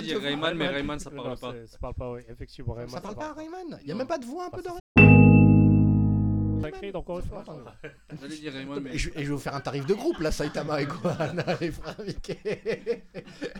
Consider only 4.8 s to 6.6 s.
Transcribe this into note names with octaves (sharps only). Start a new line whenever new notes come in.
G#1 D#3 G#3 B3 E7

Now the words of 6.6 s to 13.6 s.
Rayman Creed, encore une fois. J'allais dire Rayman, Et mais. je, et je vais vous faire un tarif de groupe là, Saitama et Gohan. Allez, frère Mickey.